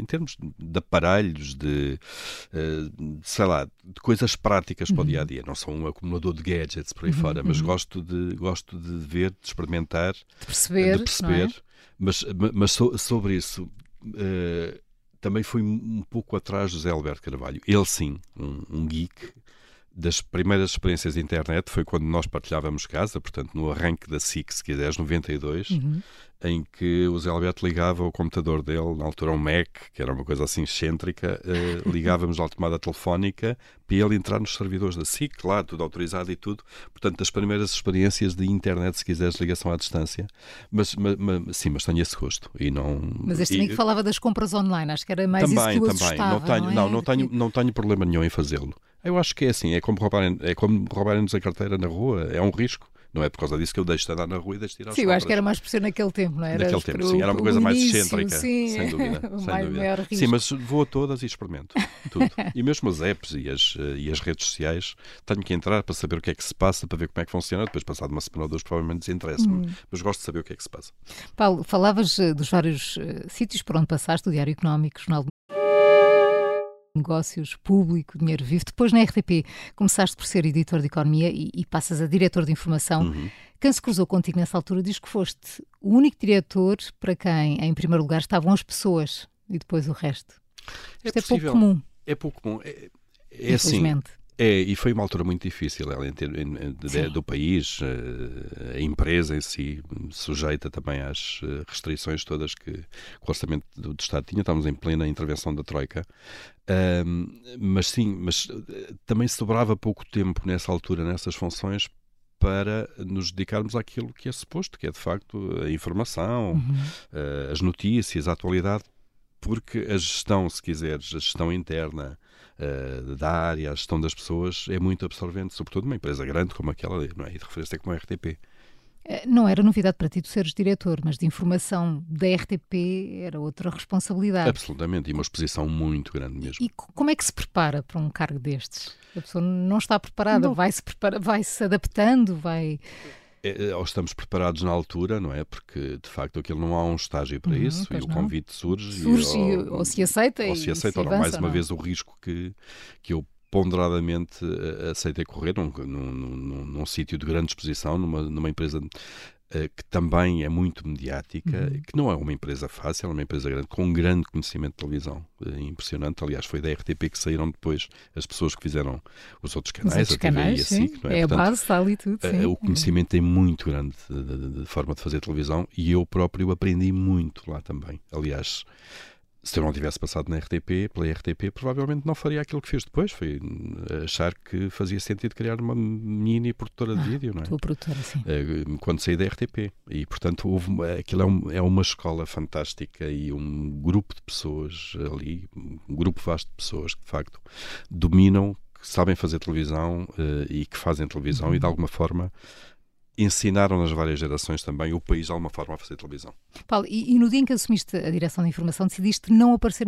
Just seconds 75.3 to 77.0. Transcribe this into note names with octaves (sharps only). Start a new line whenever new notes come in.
G#4 D5